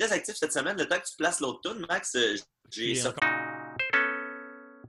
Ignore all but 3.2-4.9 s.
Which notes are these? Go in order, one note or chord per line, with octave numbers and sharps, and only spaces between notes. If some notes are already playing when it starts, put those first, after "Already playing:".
A#2 C#3 D#4 F#4
C5
B3 C#4 A4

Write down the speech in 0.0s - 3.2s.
très actif cette semaine. Le temps que tu places l'autre tune, Max, euh, j'ai Il est sorti.